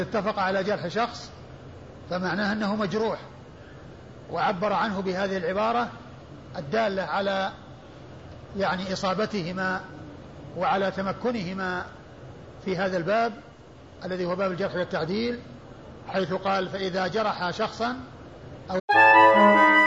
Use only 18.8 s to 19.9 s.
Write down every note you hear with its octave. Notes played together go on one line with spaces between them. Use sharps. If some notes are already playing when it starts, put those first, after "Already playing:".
G#5
A2 A5
A2 B5
G#3 B5
D#4